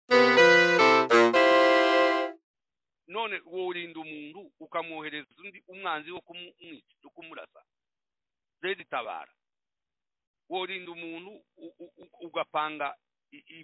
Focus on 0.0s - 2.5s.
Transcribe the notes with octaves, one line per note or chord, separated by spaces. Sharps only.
C3 A#3 B3
F3 B4
C3 C4 E4 G4 A4
A#2
E4 F4 G4 C5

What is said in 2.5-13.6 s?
None worinda umuntu ukamwohereza undi umwanzi wo kumurasa. Rero itabara worinda umuntu ugapanga